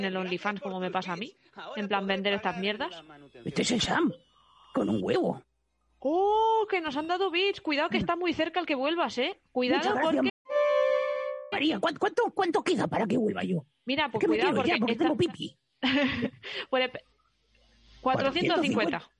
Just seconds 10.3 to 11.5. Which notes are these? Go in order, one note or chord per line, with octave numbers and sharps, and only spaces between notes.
C5 D5 C#6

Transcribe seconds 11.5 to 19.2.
María. ¿Cuánto, cuánto, cuánto queda para que vuelva yo? Mira, pues ¿Qué me cuidado porque... ya? Porque esta- tengo pipi. Pe- 450.